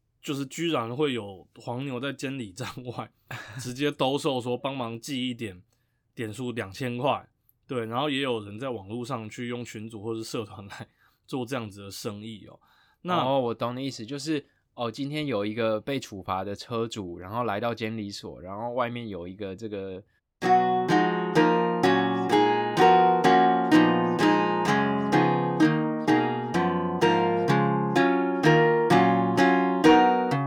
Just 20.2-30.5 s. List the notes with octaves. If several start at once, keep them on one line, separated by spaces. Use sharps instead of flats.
B2 F#3 B3 F#4
F3 G#3 D#4 F#4
F3 A#3 D#4 A#4
A#2 F#3 C#4 F#4
A#2 G#3 D#4 G#4
F3 B3 F#4 A#4
F3 A#3 C#4 F#4
A#2 F3 B3 D#4
A#2 F3 G#3 D#4
F#2 C#3 F3 G#3 C#4
C#3 F3 B3 D#4 G#4
D#3 A#3 D#4
B2 A#3 D#4 G#4
F#2 F3 B3
G#2 F3 A#3 F4 A#4
C#3 F3 G#3
F#3 C#4 F4
D#3 A#3 F4 A#4
A#2 F#3 C#4 F4
F#3 C#4 F4
F#3 B3 D#4 A#4
C#3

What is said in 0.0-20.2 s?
就是居然会有黄牛在监理站外直接兜售说帮忙寄一点点数两千块，对，然后也有人在网络上去用群组或是社团来做这样子的生意哦。那哦，我懂你意思，就是哦，今天有一个被处罚的车主，然后来到监理所，然后外面有一个这个